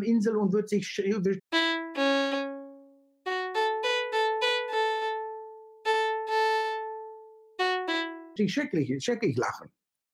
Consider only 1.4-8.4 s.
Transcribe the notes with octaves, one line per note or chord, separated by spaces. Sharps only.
E4
C#4
F#4
A4
B4
A4
B4
A4
A4
A4
F#4
E4